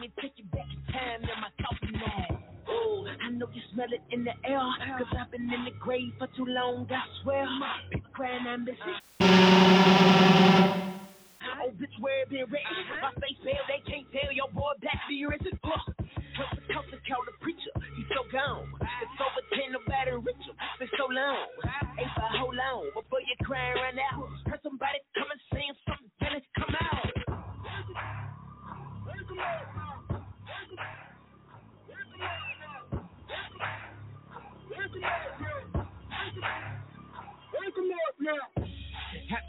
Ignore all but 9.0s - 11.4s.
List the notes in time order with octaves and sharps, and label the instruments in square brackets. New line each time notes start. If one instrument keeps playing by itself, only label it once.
[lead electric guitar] F#3 G3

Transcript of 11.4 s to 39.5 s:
Oh, bitch, where been written My face pale, they can't tell your boy back your innocent uh, Help the to call the preacher, he's so gone It's over ten, nobody him It's so long, ain't for hold on Before you crying right now Heard somebody come and saying something, then it come out Have